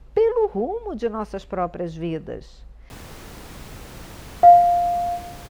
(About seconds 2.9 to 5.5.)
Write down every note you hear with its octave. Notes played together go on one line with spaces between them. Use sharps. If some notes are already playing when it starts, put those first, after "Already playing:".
F5